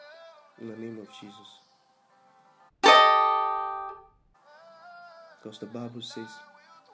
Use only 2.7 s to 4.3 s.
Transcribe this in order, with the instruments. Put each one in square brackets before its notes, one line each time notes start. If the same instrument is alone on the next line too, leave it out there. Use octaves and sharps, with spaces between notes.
[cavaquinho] G4 A4 D#5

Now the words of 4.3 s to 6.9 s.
Because the Bible says,